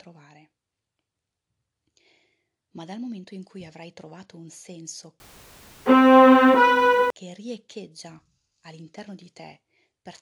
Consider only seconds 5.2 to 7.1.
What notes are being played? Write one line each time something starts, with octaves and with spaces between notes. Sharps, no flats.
C4
B4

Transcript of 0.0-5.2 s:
trovare. Ma dal momento in cui avrai trovato un senso